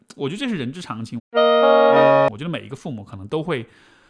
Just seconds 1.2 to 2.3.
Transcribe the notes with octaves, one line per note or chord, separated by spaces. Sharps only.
A#3 D#5
C#4
C#3 D#5